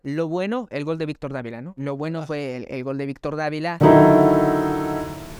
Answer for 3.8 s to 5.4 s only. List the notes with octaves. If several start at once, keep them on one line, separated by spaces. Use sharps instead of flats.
D3 D#3 F#3 D#4 E4